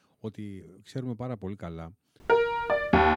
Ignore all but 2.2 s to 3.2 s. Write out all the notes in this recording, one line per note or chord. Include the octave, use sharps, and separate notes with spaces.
A#4
D5
D#2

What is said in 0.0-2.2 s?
ότι ξέρουμε πάρα πολύ καλά